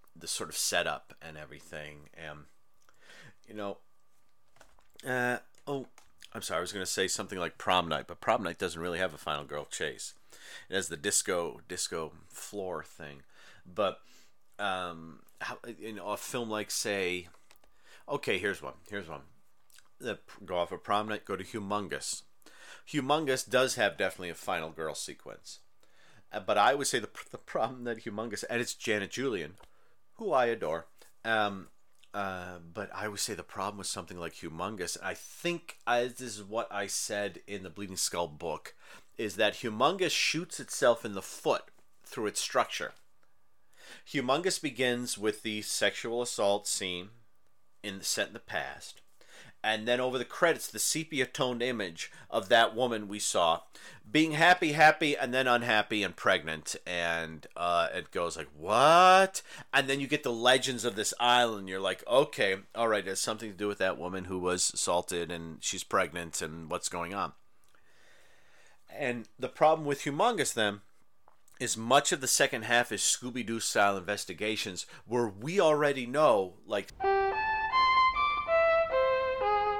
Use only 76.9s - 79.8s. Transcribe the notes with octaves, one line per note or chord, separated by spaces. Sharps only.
G4
A5
C6
D6
E5
C5
G#4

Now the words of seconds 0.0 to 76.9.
the sort of setup and everything. And you know, uh, oh, I'm sorry, I was going to say something like Prom Night, but Prom Night doesn't really have a final girl chase. It has the disco disco floor thing, but um, how, you know, a film like say, okay, here's one. Here's one. The, go off of Prom Night. Go to Humongous. Humongous does have definitely a final girl sequence, uh, but I would say the the problem that Humongous and it's Janet Julian, who I adore. Um, uh, but I would say the problem with something like Humongous, I think I, this is what I said in the Bleeding Skull book, is that Humongous shoots itself in the foot through its structure. Humongous begins with the sexual assault scene in the set in the past, and then over the credits, the sepia toned image of that woman we saw being happy, happy, and then unhappy and pregnant, and uh, it goes like what? And then you get the legends of this island. You're like, okay, all right, it has something to do with that woman who was assaulted and she's pregnant, and what's going on. And the problem with Humongous then is much of the second half is Scooby Doo style investigations where we already know, like